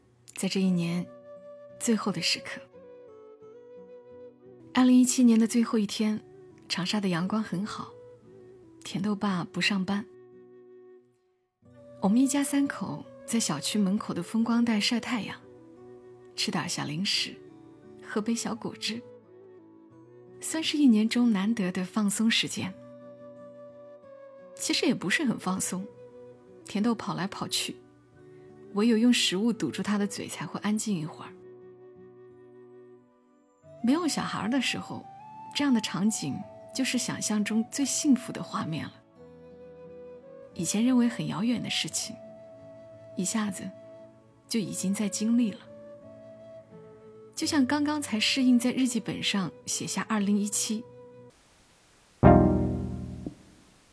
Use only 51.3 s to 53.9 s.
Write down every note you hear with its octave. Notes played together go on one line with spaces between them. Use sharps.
B1 E2 G3 D#4 F4 F5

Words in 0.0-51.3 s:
在这一年最后的时刻，二零一七年的最后一天，长沙的阳光很好，甜豆爸不上班，我们一家三口在小区门口的风光带晒太阳，吃点小零食，喝杯小果汁，算是一年中难得的放松时间。其实也不是很放松，甜豆跑来跑去，唯有用食物堵住他的嘴才会安静一会儿。没有小孩的时候，这样的场景就是想象中最幸福的画面了。以前认为很遥远的事情，一下子就已经在经历了。就像刚刚才适应在日记本上写下“二零一七”，